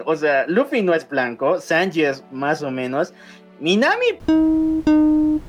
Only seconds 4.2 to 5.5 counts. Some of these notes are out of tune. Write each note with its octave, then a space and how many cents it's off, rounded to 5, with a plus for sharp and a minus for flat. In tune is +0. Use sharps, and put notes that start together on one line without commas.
D#4 +30
D#4 -30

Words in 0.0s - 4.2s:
O sea, Luffy no es blanco, Sanji es más o menos. Minami